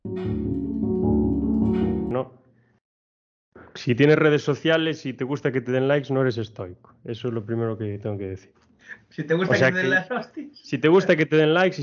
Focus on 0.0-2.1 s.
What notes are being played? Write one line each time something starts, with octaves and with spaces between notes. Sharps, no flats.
F#3
D2
C#3
A3
F#3
D2
C#3
A3
F#3
D#2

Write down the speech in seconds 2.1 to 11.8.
no. si tienes redes sociales y te gusta que te den likes, no eres estoico. Eso es lo primero que tengo que decir. Si te gusta que, te den likes, Si te gusta que te den likes y